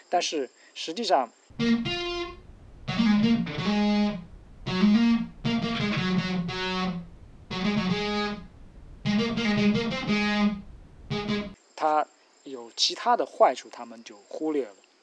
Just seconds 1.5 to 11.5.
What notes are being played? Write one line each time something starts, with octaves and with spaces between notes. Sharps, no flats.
A#3
F4
F#3
A#3
G#3
A#3
F#3
G#3
F#3
G#3
A#3
A#3
A#3
G#3
F#3
F#3
F#3
F#3
G#3
F#3
G#3
G#3
A#3
A#3
G#3
G#3
A#3
C4
G#3
G#3
G#3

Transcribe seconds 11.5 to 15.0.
它有其他的坏处，他们就忽略了。